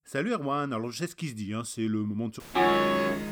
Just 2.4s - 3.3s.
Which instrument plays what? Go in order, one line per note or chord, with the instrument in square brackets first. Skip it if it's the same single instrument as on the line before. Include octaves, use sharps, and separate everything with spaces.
[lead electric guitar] F#2 [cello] D#3 G#3 [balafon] F4 F#5 G#5 [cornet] C#5